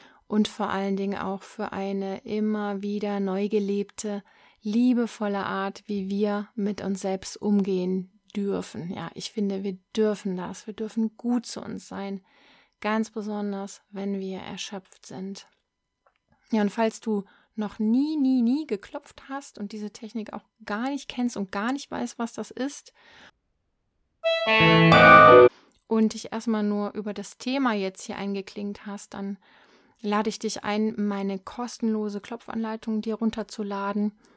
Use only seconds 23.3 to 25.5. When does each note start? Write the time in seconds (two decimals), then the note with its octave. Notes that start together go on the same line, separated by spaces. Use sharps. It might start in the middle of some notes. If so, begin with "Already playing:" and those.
24.25 E5
24.47 A3 E5
24.60 E3
24.92 A2 C4 D#5 F#5 D6
25.28 D4 F#4 B4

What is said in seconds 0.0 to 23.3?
und vor allen Dingen auch für eine immer wieder neu gelebte, liebevolle Art, wie wir mit uns selbst umgehen dürfen. Ja, ich finde, wir dürfen das. Wir dürfen gut zu uns sein. Ganz besonders, wenn wir erschöpft sind. Ja, und falls du noch nie, nie, nie geklopft hast und diese Technik auch gar nicht kennst und gar nicht weißt, was das ist